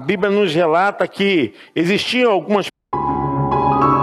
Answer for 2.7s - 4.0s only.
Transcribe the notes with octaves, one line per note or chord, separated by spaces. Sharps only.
C#2 G#5 B5
C#2
C#3
C#2
C#2 G#5 B5
C#2
D#6
C#6 E6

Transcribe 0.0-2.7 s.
Bíblia nos relata que existiam algumas